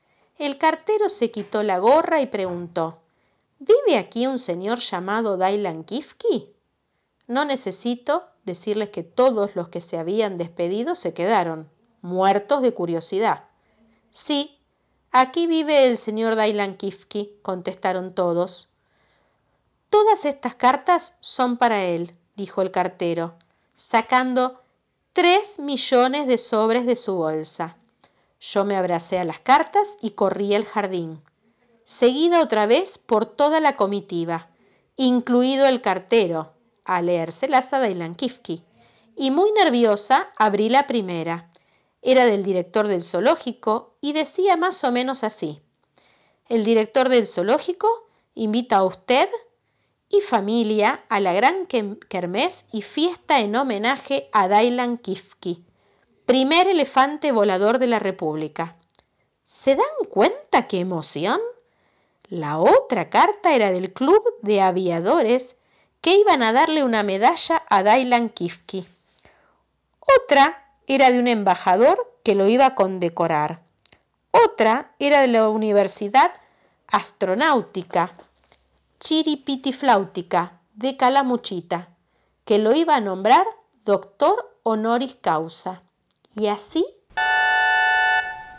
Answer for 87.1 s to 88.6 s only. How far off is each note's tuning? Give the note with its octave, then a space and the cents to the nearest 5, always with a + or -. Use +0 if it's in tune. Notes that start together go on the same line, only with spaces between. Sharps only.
F#5 +0 A5 +0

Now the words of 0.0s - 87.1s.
El cartero se quitó la gorra y preguntó, ¿Vive aquí un señor llamado Dailan Kifki? No necesito decirles que todos los que se habían despedido se quedaron, muertos de curiosidad. Sí, Aquí vive el señor Dailan Kifki, contestaron todos. Todas estas cartas son para él, dijo el cartero, sacando tres millones de sobres de su bolsa. Yo me abracé a las cartas y corrí al jardín, seguida otra vez por toda la comitiva, incluido el cartero, a leérselas a Dailan Kifki, y muy nerviosa abrí la primera era del director del zoológico y decía más o menos así. El director del zoológico invita a usted y familia a la gran kermés y fiesta en homenaje a Dailan Kifki, primer elefante volador de la República. ¿Se dan cuenta qué emoción? La otra carta era del club de aviadores que iban a darle una medalla a Dailan Kifki. Otra era de un embajador que lo iba a condecorar. Otra era de la Universidad Astronáutica Chiripitifláutica de Calamuchita, que lo iba a nombrar doctor honoris causa. Y así